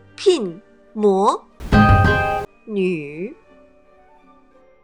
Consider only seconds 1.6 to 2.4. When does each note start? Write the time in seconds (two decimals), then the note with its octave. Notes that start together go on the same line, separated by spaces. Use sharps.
1.72 G#2 G#4 C5 D#5 G5
1.89 G2
2.04 F2 G#4 C5 D#5 G5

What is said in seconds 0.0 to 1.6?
聘魔